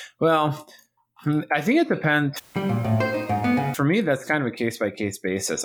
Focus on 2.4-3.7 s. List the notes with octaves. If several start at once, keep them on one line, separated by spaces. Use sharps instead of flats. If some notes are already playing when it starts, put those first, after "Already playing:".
G3
A#2
A2
C5
D#4
G#2
B3
C#3